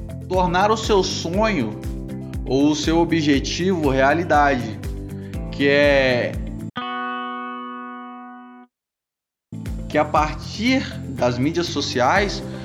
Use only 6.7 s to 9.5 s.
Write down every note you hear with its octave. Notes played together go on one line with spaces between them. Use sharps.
B3 F#4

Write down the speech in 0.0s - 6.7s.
tornar o seu sonho ou o seu objetivo realidade, que é